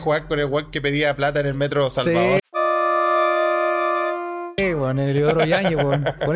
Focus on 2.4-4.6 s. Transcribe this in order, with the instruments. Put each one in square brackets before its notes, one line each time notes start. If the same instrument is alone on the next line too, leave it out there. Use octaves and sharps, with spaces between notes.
[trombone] F4 [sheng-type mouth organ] D5 D6 D#6 [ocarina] D#5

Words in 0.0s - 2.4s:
jugar con el weón que pedía plata en el metro Salvador.